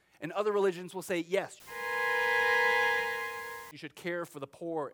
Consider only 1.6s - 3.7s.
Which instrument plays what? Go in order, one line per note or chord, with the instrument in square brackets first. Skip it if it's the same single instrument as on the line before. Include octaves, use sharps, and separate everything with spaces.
[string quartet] A#4 B4 G#5 A#5 C6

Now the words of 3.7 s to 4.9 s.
you should care for the poor